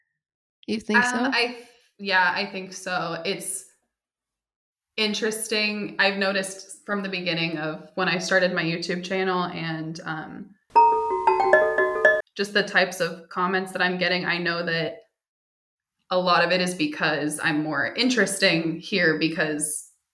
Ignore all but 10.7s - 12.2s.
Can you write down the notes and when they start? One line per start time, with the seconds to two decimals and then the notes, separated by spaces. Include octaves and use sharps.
10.75 A4 A#5
10.92 A4
11.10 F#4
11.27 F#4 A5
11.40 G5
11.44 F#4
11.53 D#5
11.62 A4
11.78 F#4 D#5
11.95 A4
12.05 D#5